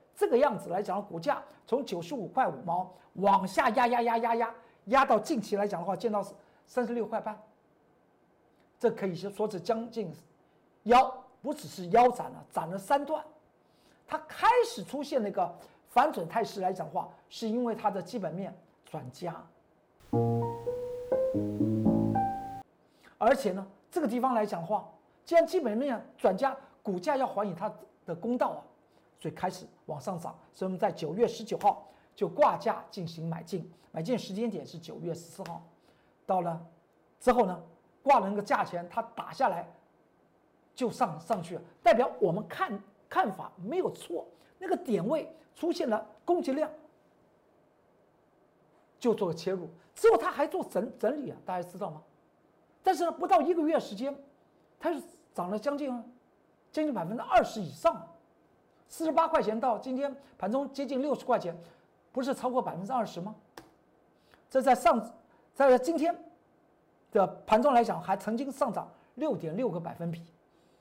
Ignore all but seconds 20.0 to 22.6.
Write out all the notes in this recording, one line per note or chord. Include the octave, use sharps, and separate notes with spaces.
A#2
A#5
B4
C5
G#2
A2
A1
G5